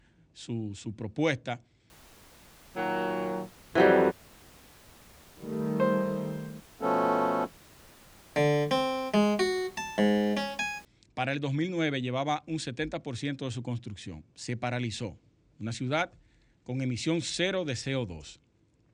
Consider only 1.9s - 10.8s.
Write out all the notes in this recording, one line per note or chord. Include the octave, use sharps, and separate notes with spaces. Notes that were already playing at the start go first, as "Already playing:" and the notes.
A#2 D#3 F#3
F2 E3 F#3 G3
D#3 G3 A3
C5
B2 F3 A3 B3 C#4 A4
D3
C4
G#3
F#4
A5
G#2
C#4
G#5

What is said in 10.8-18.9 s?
para el 2009 llevaba un 70% de su construcción. Se paralizó. Una ciudad con emisión cero de CO2.